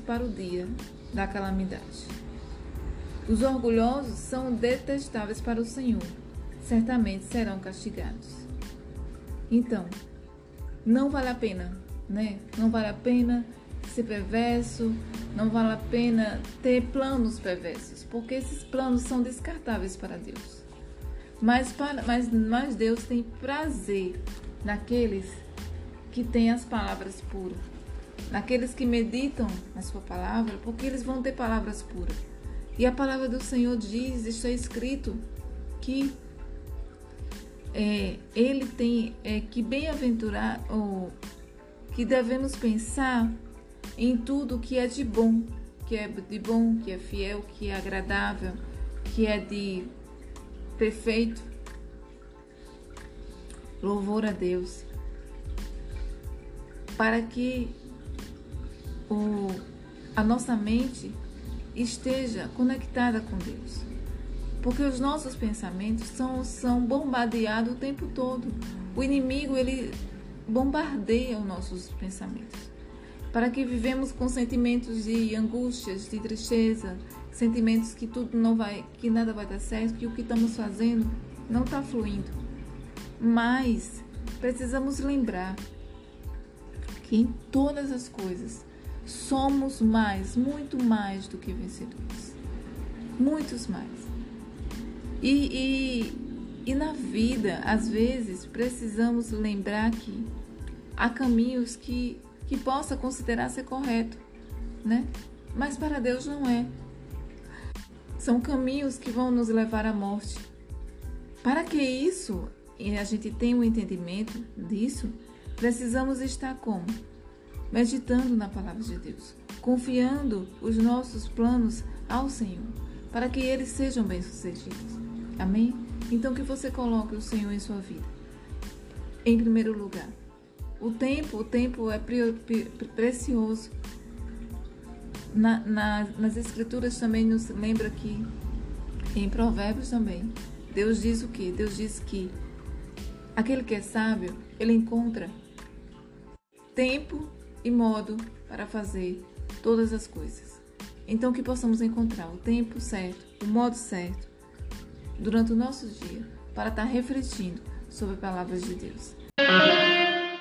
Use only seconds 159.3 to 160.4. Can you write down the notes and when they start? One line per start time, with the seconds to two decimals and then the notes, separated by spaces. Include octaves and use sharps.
159.39 C#4
159.49 F#3
159.60 D#4
159.70 F4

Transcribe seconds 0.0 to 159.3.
para o dia da calamidade. Os orgulhosos são detestáveis para o Senhor, certamente serão castigados. Então, não vale a pena né? Não vale a pena ser perverso, não vale a pena ter planos perversos, porque esses planos são descartáveis para Deus. Mas, para, mas, mas Deus tem prazer naqueles que têm as palavras puras, naqueles que meditam na sua palavra, porque eles vão ter palavras puras. E a palavra do Senhor diz, está escrito, que é, ele tem é, que bem-aventurar, que devemos pensar em tudo que é de bom, que é de bom, que é fiel, que é agradável, que é de perfeito. Louvor a Deus. Para que o, a nossa mente esteja conectada com Deus. Porque os nossos pensamentos são, são bombardeados o tempo todo. O inimigo, ele bombardeia os nossos pensamentos. Para que vivemos com sentimentos de angústias, de tristeza, sentimentos que tudo não vai, que nada vai dar certo, que o que estamos fazendo não está fluindo. Mas precisamos lembrar que em todas as coisas somos mais, muito mais do que vencedores. Muitos mais. E, e e na vida, às vezes, precisamos lembrar que há caminhos que, que possa considerar ser correto, né? Mas para Deus não é. São caminhos que vão nos levar à morte. Para que isso e a gente tenha um entendimento disso, precisamos estar como? Meditando na palavra de Deus, confiando os nossos planos ao Senhor, para que eles sejam bem-sucedidos. Amém? Então que você coloque o Senhor em sua vida. Em primeiro lugar. O tempo, o tempo é precioso. Na, na, nas escrituras também nos lembra que em Provérbios também Deus diz o que? Deus diz que aquele que é sábio ele encontra tempo e modo para fazer todas as coisas. Então que possamos encontrar o tempo certo, o modo certo durante o nosso dia para estar refletindo sobre as palavras de Deus